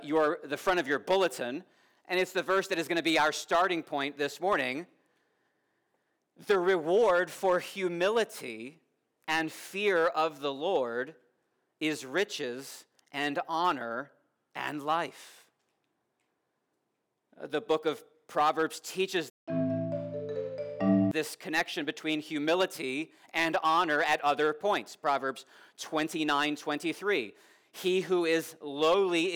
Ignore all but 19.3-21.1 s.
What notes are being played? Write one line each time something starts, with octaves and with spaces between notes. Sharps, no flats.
A2 E3 C4 E4 E5
E5
D5
A4
A4
C5
D5
A2 G3 D4 E5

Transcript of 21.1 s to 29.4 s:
this connection between humility and honor at other points. Proverbs 29 23. He who is lowly